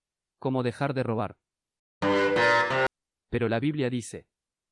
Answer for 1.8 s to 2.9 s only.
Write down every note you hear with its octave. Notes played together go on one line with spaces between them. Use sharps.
G2
A#2
C3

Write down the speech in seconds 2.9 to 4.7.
Pero la Biblia dice,